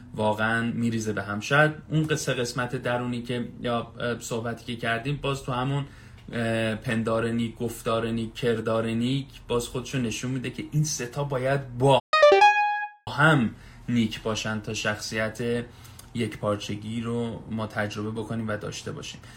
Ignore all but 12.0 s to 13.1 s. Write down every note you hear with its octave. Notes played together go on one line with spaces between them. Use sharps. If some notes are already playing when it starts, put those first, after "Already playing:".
D#5
D5
G4
G#5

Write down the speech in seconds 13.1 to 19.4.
هم نیک باشن تا شخصیت یک پارچگی رو ما تجربه بکنیم و داشته باشیم.